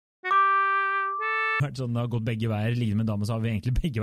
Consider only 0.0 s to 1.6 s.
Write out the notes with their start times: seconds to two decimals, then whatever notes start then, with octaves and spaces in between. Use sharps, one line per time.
0.25 F#4
0.31 G4 D6
1.21 A4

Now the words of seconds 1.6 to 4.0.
vært sånn det har gått begge veier. Ligget med en dame, så har vi egentlig begge